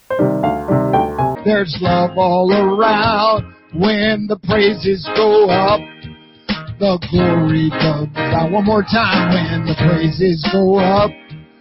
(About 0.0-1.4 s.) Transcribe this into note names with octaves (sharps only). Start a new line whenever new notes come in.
C5
C3 D#3 G3
D2 F5
C3 D#3 G3
D2 G5
C3 G#5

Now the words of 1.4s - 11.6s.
There's love all around. When the praises go up, the glory comes down. One more time when the praises go up,